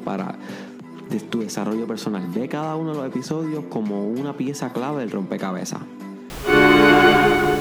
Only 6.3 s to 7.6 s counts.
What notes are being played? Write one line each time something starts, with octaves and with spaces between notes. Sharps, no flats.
D3 G#3 F4 F#4 G#4 F#5